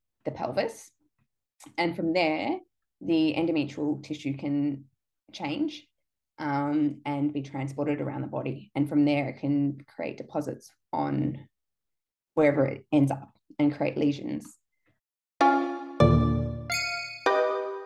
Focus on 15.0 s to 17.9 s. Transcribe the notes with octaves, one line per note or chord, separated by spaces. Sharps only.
C#4 F4 G#5
D#2 A#2 D3 D5
F5 C#7 D#7
G4 B4 D#5